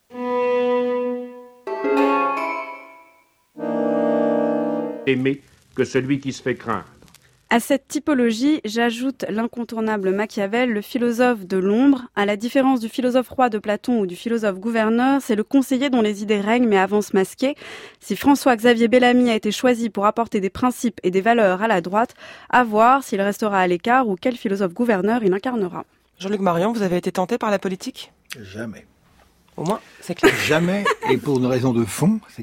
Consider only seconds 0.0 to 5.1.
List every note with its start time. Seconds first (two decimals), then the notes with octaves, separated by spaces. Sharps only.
0.15 B3
1.67 A3 G4
1.84 C#4 G#4 C5
1.97 F3 C#4 D#7
2.37 E4 C6 C#7 D7
3.57 E3 A#3 D4 D#4